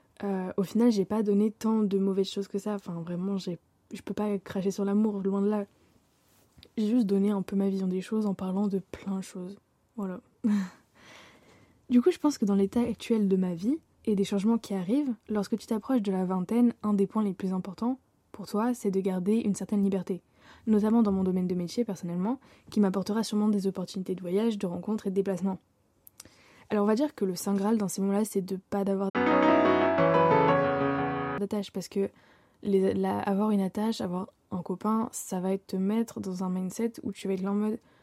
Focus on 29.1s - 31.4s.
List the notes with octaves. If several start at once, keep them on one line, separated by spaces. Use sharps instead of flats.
F#2 B3
D#4
F#2 C#4
D#4
F#2 E4
F#2 F#4
F#2 E4
E3 C#4
F#2 B4
C#3 A4
E2 C#5
E2
C#3
E2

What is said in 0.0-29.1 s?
euh, au final, j'ai pas donné tant de mauvaises choses que ça. Enfin, vraiment, j'ai, je peux pas cracher sur l'amour, loin de là. J'ai juste donné un peu ma vision des choses en parlant de plein de choses. Voilà. du coup, je pense que dans l'état actuel de ma vie et des changements qui arrivent, lorsque tu t'approches de la vingtaine, un des points les plus importants pour toi, c'est de garder une certaine liberté. Notamment dans mon domaine de métier, personnellement, qui m'apportera sûrement des opportunités de voyage, de rencontres et de déplacements. Alors on va dire que le Saint Graal dans ces moments-là, c'est de pas d'avoir